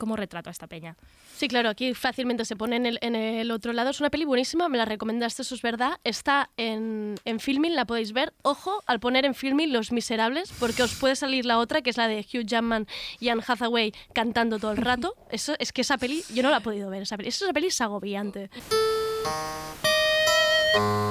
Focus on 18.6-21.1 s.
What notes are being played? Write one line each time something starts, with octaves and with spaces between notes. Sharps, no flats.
A4
D#3
D#5 D6
E5 B5
G#2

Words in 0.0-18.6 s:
cómo retrato a esta peña. Sí, claro, aquí fácilmente se pone en el, en el otro lado. Es una peli buenísima, me la recomendaste, eso es verdad. Está en, en Filmin, la podéis ver. Ojo al poner en Filmin Los Miserables, porque os puede salir la otra, que es la de Hugh Jackman y Anne Hathaway cantando todo el rato. Eso es que esa peli, yo no la he podido ver, esa peli. Esa peli es agobiante.